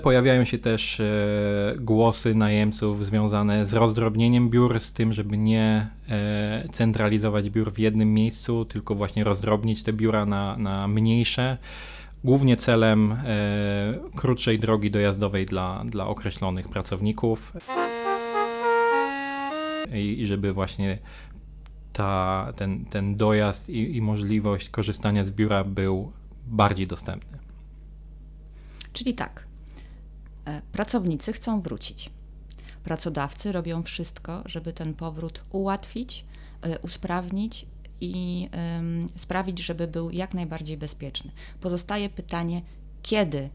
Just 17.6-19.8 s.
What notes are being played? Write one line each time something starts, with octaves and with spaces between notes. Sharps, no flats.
C4
C#3 F3 A#3 F4
G4
G#4
A#4
C#4
D#4